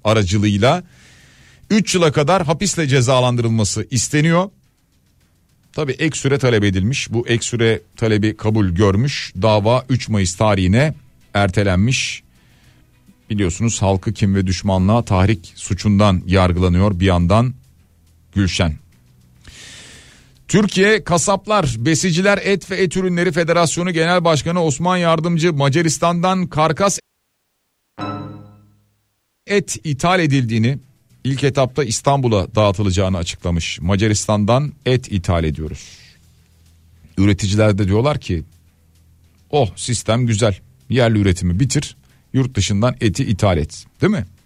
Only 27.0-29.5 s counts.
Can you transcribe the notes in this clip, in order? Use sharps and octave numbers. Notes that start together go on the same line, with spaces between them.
B1 G#2 D3 E6